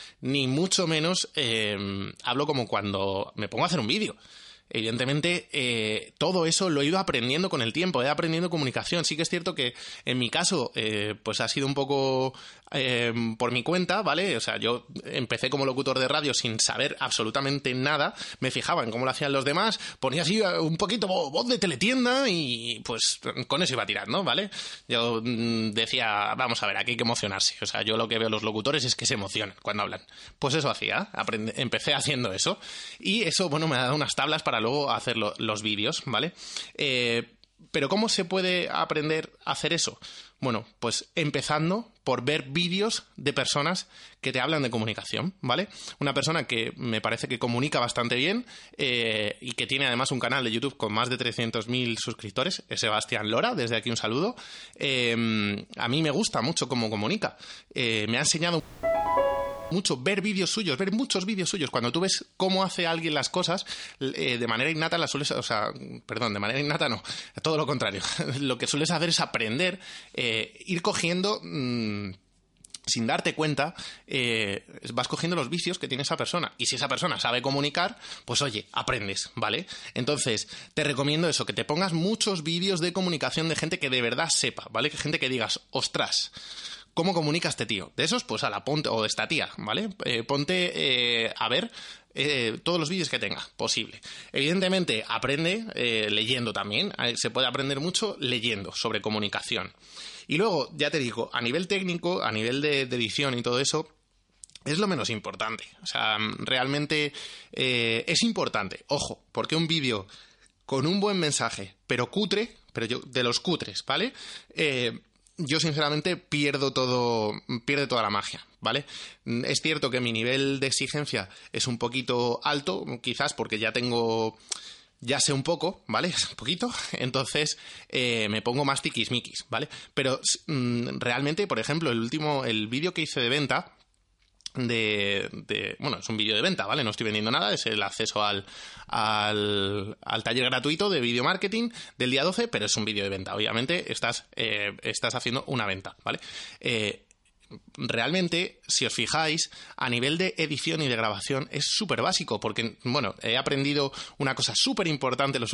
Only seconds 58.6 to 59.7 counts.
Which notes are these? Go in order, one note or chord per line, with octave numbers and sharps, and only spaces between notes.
E5
G#5
B5
C#5